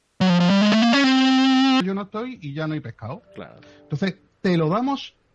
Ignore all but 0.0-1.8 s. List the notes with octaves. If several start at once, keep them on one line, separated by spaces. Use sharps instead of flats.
F#3
F3
F3
G3
G#3
A3
A#3
C#4
C4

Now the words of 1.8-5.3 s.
yo no estoy y ya no hay pescado. Claro. Entonces, te lo damos